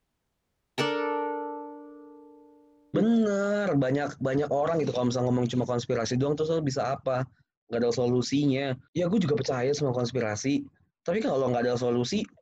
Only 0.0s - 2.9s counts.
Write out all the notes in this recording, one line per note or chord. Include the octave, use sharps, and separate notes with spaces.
D4 A4 A#4 A5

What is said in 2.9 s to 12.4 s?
bener banyak banyak orang gitu kalau misal ngomong cuma konspirasi doang terus bisa apa nggak ada solusinya. Ya gue juga percaya sama konspirasi. Tapi kalau nggak ada solusi